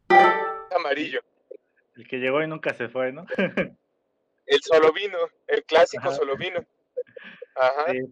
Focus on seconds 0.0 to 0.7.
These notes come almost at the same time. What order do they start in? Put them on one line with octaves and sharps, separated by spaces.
G4 G5 D5 A4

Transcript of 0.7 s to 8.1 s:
amarillo. El que llegó y nunca se fue, ¿no? el solo vino, el clásico solo vino. Ajá.